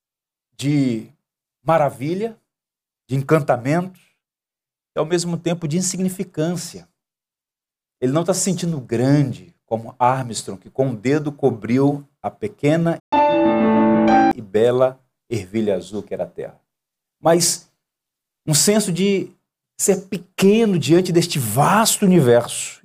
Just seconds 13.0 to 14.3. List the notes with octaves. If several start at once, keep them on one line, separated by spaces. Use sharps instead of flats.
D4 A5
E3
A2
A3
D4
E3
C#4 G5